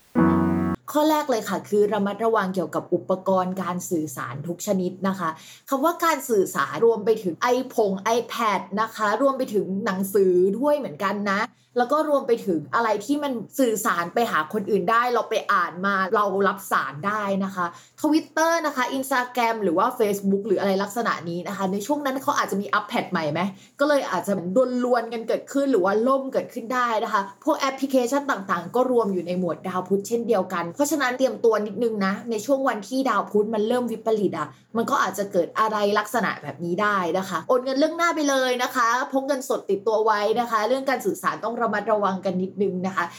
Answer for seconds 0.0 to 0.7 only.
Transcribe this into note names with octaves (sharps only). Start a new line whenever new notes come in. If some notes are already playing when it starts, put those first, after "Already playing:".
F#2 E3 B3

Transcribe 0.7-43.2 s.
ข้อแรกเลยค่ะ คือระมัดระวังเกี่ยวกับอุปกรณ์การสื่อสารทุกชนิดนะคะ คำว่าการสื่อสารรวมไปถึงไอพง iPad นะคะ รวมไปถึงหนังสือด้วยเหมือนกันนะ แล้วก็รวมไปถึงอะไรที่มันสื่อสารไปหาคนอื่นได้ เราไปอ่านมาเรารับสารได้นะคะ ทวิตเตอร์นะคะอินสตาแกรมหรือว่า Facebook หรืออะไรลักษณะนี้นะคะ ในช่วงนั้นเขาอาจจะมีอัปเดตใหม่ไหม ก็เลยอาจจะโดนรวนกันเกิดขึ้นหรือว่าล่มเกิดขึ้นได้นะคะ พวกแอปพลิเคชันต่างๆ ก็รวมอยู่ในหมวดดาวพุธเช่นเดียวกัน เพราะฉะนั้นเตรียมตัวนิดนึงนะ ในช่วงวันที่ดาวพุธมันเริ่มวิปริตอะมันก็อาจจะเกิดอะไรลักษณะแบบนี้ได้นะคะโอนเงินเรื่องหน้าไปเลยนะคะพกเงินสดติดตัวไว้นะคะ เรื่องการสื่อสารต้องระมัดระวังกันนิดนึงนะคะ